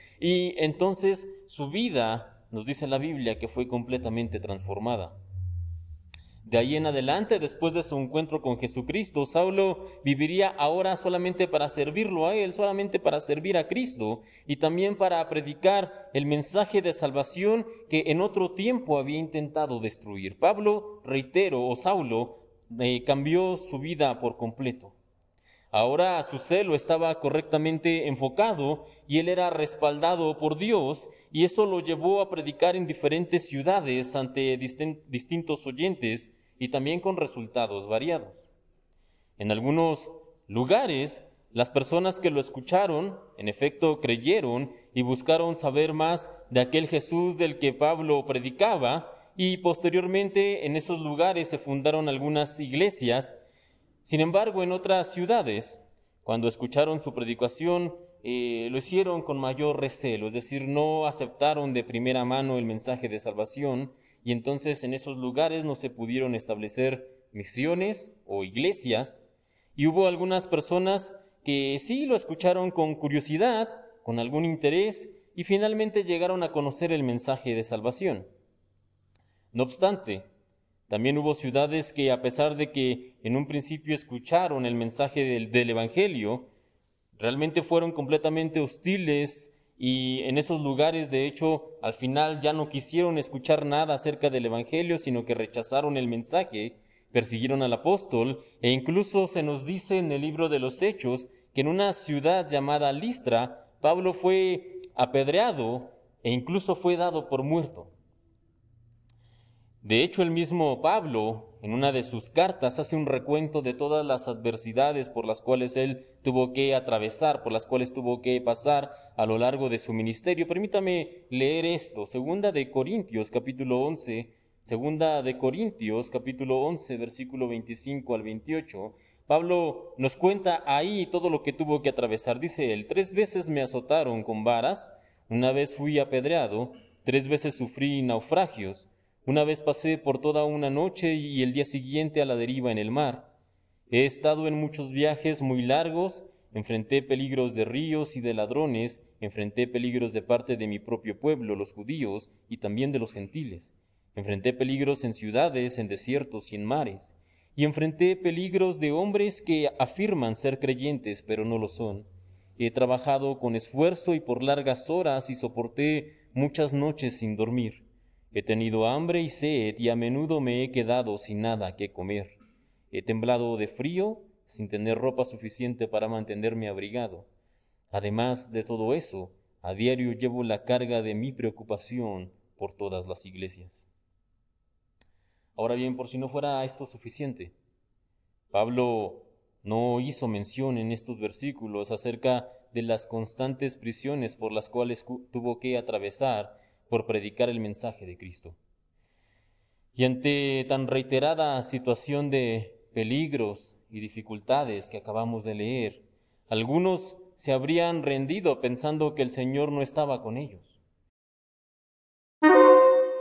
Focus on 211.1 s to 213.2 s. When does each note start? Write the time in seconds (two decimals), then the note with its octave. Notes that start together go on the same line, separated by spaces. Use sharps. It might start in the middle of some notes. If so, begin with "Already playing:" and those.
212.43 D#4
212.49 F#4
212.55 C5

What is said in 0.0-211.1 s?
Y entonces su vida, nos dice la Biblia, que fue completamente transformada. De ahí en adelante, después de su encuentro con Jesucristo, Saulo viviría ahora solamente para servirlo a Él, solamente para servir a Cristo y también para predicar el mensaje de salvación que en otro tiempo había intentado destruir. Pablo, reitero, o Saulo, eh, cambió su vida por completo. Ahora su celo estaba correctamente enfocado y él era respaldado por Dios y eso lo llevó a predicar en diferentes ciudades ante distintos oyentes y también con resultados variados. En algunos lugares, las personas que lo escucharon, en efecto, creyeron y buscaron saber más de aquel Jesús del que Pablo predicaba y posteriormente en esos lugares se fundaron algunas iglesias sin embargo, en otras ciudades, cuando escucharon su predicación, eh, lo hicieron con mayor recelo, es decir, no aceptaron de primera mano el mensaje de salvación y entonces en esos lugares no se pudieron establecer misiones o iglesias, y hubo algunas personas que sí lo escucharon con curiosidad, con algún interés, y finalmente llegaron a conocer el mensaje de salvación. No obstante, también hubo ciudades que a pesar de que en un principio escucharon el mensaje del, Evangelio, realmente fueron completamente hostiles y en esos lugares de hecho al final ya no quisieron escuchar nada acerca del Evangelio, sino que rechazaron el mensaje, persiguieron al apóstol e incluso se nos dice en el libro de los Hechos que en una ciudad llamada Listra, Pablo fue apedreado e incluso fue dado por muerto. De hecho, el mismo Pablo, en una de sus cartas, hace un recuento de todas las adversidades por las cuales él tuvo que atravesar, por las cuales tuvo que pasar a lo largo de su ministerio. Permítame leer esto, segunda de Corintios capítulo 11, segunda de Corintios capítulo 11, versículo 25 al 28. Pablo nos cuenta ahí todo lo que tuvo que atravesar. Dice él, tres veces me azotaron con varas, una vez fui apedreado, tres veces sufrí naufragios, una vez pasé por toda una noche y el día siguiente a la deriva en el mar. He estado en muchos viajes muy largos, enfrenté peligros de ríos y de ladrones, enfrenté peligros de parte de mi propio pueblo, los judíos, y también de los gentiles. Enfrenté peligros en ciudades, en desiertos y en mares. Y enfrenté peligros de hombres que afirman ser creyentes, pero no lo son. He trabajado con esfuerzo y por largas horas y soporté muchas noches sin dormir. He tenido hambre y sed y a menudo me he quedado sin nada que comer. He temblado de frío sin tener ropa suficiente para mantenerme abrigado. Además de todo eso, a diario llevo la carga de mi preocupación por todas las iglesias. Ahora bien, por si no fuera esto suficiente, Pablo no hizo mención en estos versículos acerca de las constantes prisiones por las cuales tuvo que atravesar por predicar el mensaje de Cristo. Y ante tan reiterada situación de peligros y dificultades que acabamos de leer, algunos se habrían rendido pensando que el Señor no estaba con ellos.